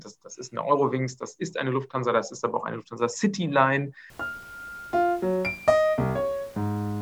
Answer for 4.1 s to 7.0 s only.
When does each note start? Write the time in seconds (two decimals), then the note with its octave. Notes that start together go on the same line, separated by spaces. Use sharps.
4.19 F6
4.93 F4
5.22 F#3
5.45 D7
5.68 D#5
5.98 C2
6.15 C#5
6.56 G#2